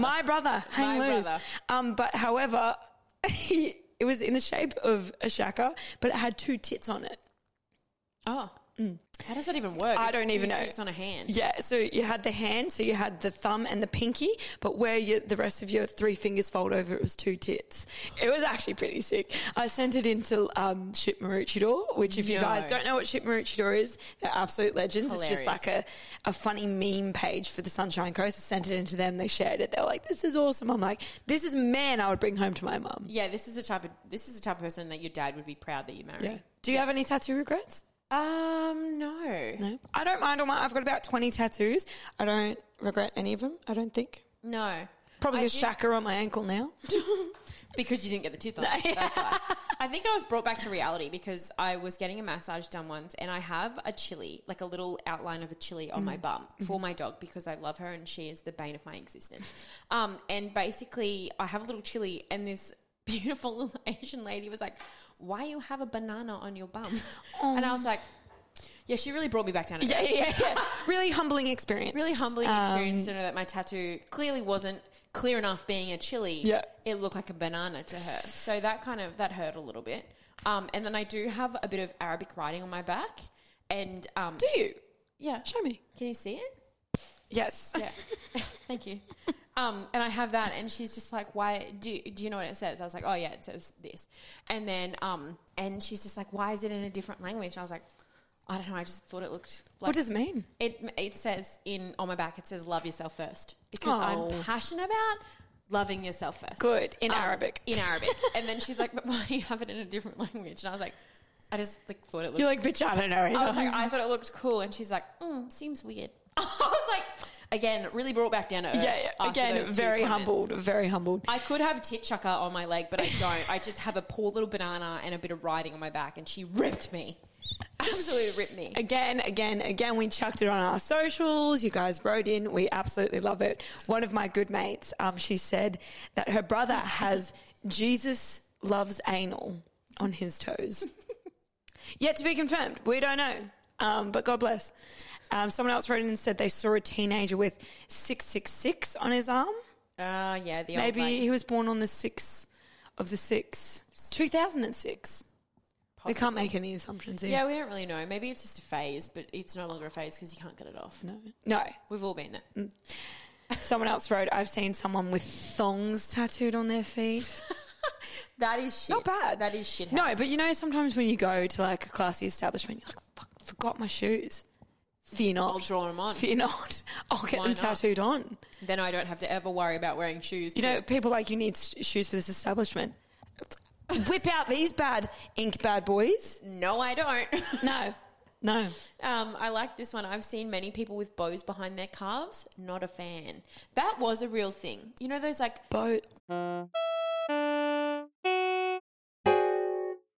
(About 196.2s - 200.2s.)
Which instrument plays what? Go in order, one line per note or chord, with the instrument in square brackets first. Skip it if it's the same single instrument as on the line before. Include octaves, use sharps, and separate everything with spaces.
[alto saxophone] F3
E5
D4
F#4
[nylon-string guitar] F#4 G#4 C5 D5 G5 G#5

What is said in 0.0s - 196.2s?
My brother. Hang My loose. brother. Um, but however, it was in the shape of a shaka, but it had two tits on it. Oh. How does that even work? I It's don't even know. It's on a hand. Yeah, so you had the hand, so you had the thumb and the pinky, but where you, the rest of your three fingers fold over, it was two tits. It was actually pretty sick. I sent it into um, Ship Maroochydore, which if you guys don't know what Ship Maroochydore is, they're absolute legends. It's just like a, a funny meme page for the Sunshine Coast. I sent it into them, they shared it. They were like, this is awesome. I'm like, this is man I would bring home to my mum. Yeah, this is the type of this is the type of person that your dad would be proud that you married. Yeah. Do you have any tattoo regrets? Um, no. No. I don't mind all my, I've got about 20 tattoos. I don't regret any of them, I don't think. No. Probably I a did- shaka on my ankle now. Because you didn't get the tooth on. That's why. I think I was brought back to reality because I was getting a massage done once and I have a chili, like a little outline of a chili on my bum for my dog because I love her and she is the bane of my existence. Um, and basically, I have a little chili and this beautiful Asian lady was like, Why you have a banana on your bum? And I was like, Yeah, she really brought me back down to Yeah, earth. yeah, yeah. really humbling experience. Really humbling Um, experience to know that my tattoo clearly wasn't clear enough being a chili. Yeah. It looked like a banana to her. So that kind of, that hurt a little bit. Um, and then I do have a bit of Arabic writing on my back. And, um, Do you? yeah. Show me. Can you see it? Yes. Yeah. Thank you. Um, and I have that, and she's just like, "Why do do you know what it says?" I was like, "Oh yeah, it says this." And then, um, and she's just like, "Why is it in a different language?" I was like, "I don't know. I just thought it looked like." what does it mean? It it says in on my back. It says "Love yourself first because Oh. I'm passionate about loving yourself first. Good. In Um, Arabic. In Arabic. and then she's like, "But why do you have it in a different language?" And I was like, "I just like thought it looked." You're like, bitch, I don't know. I was like, I thought it looked cool, and she's like, mm, "Seems weird." Was like, again, really brought back down to earth. Yeah, yeah. Again, very comments. humbled, very humbled. I could have tit chucker on my leg, but I don't. I just have a poor little banana and a bit of writing on my back, and she ripped me. Absolutely ripped me. Again, again, again, we chucked it on our socials. You guys wrote in. We absolutely love it. One of my good mates, um, she said that her brother has Jesus loves anal on his toes. Yet to be confirmed. We don't know. Um, but God bless. Um, someone else wrote in and said they saw a teenager with 666 on his arm. Uh, yeah, the Maybe old, he was born on the 6th of the 6th, 2006. We can't make any assumptions here. Yeah, we don't really know. Maybe it's just a phase, but it's no longer a phase because you can't get it off. No. No. We've all been there. Someone else wrote, I've seen someone with thongs tattooed on their feet. That is shit. Not bad. That is shit. No, but you know, sometimes when you go to like a classy establishment, you're like, fuck, forgot my shoes. Fear not. I'll draw 'em on. Fear not. I'll get Why them not? tattooed on. then I don't have to ever worry about wearing shoes. You know, people like, you need sh- shoes for this establishment. Whip out these bad ink bad boys. no, I don't. No. No. Um, I like this one. I've seen many people with bows behind their calves. Not a fan. That was a real thing. You know those like Boat.